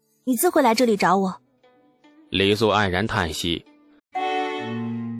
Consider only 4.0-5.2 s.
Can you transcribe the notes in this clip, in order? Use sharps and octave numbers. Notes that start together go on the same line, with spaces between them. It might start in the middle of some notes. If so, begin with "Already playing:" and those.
D4 F#4 A4 F#5
A#2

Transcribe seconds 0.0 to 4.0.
你自会来这里找我。李素黯然叹息，